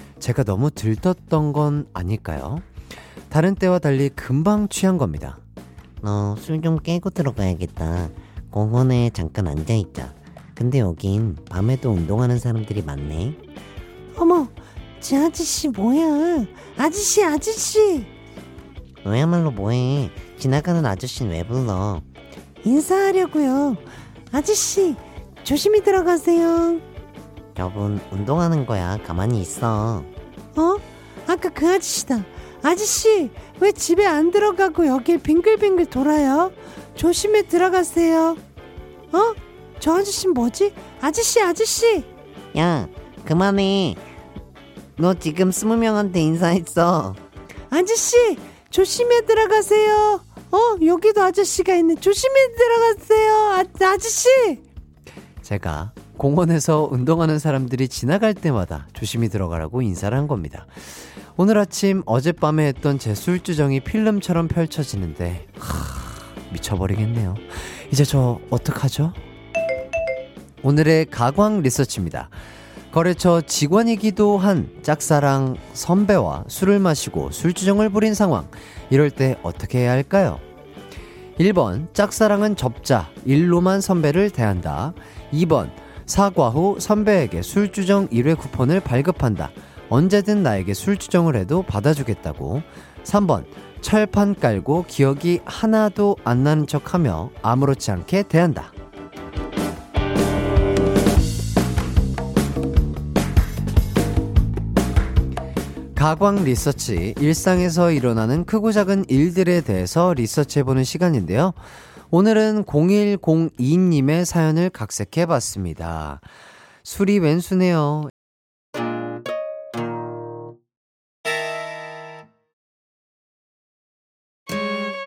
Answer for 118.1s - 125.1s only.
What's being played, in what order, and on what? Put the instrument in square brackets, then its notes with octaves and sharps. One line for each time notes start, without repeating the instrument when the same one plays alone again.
[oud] A#2 G#3 D4
C#5 D#5
A#2 D#3
[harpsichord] D#3 E4 A#4 E5 A5 A#5
[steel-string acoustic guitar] G3 G#3 [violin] C#5